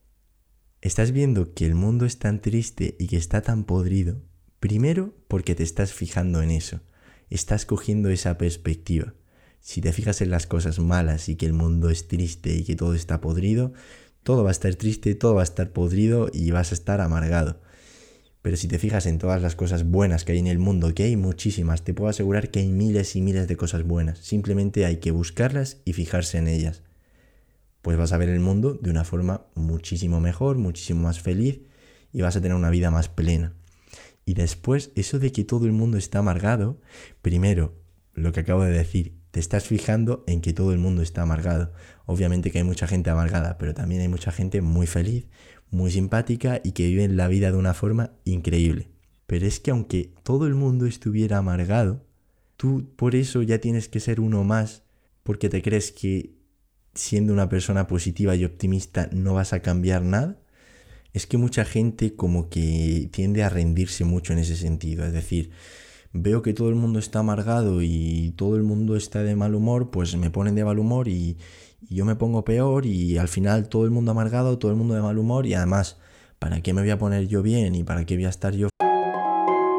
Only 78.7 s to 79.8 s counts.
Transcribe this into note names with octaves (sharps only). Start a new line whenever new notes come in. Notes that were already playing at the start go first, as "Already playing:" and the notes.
F#3 G#5
F#3
C6
E4
F#3 C6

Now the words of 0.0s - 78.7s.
estás viendo que el mundo es tan triste y que está tan podrido, primero porque te estás fijando en eso, estás cogiendo esa perspectiva. Si te fijas en las cosas malas y que el mundo es triste y que todo está podrido, todo va a estar triste, todo va a estar podrido y vas a estar amargado. Pero si te fijas en todas las cosas buenas que hay en el mundo, que hay muchísimas, te puedo asegurar que hay miles y miles de cosas buenas. Simplemente hay que buscarlas y fijarse en ellas. Pues vas a ver el mundo de una forma muchísimo mejor, muchísimo más feliz y vas a tener una vida más plena. Y después, eso de que todo el mundo está amargado, primero, lo que acabo de decir, te estás fijando en que todo el mundo está amargado. Obviamente que hay mucha gente amargada, pero también hay mucha gente muy feliz, muy simpática y que vive la vida de una forma increíble. Pero es que aunque todo el mundo estuviera amargado, tú por eso ya tienes que ser uno más, porque te crees que siendo una persona positiva y optimista no vas a cambiar nada. Es que mucha gente como que tiende a rendirse mucho en ese sentido. Es decir, veo que todo el mundo está amargado y todo el mundo está de mal humor, pues me ponen de mal humor y, yo me pongo peor y al final todo el mundo amargado, todo el mundo de mal humor y además, ¿para qué me voy a poner yo bien y para qué voy a estar yo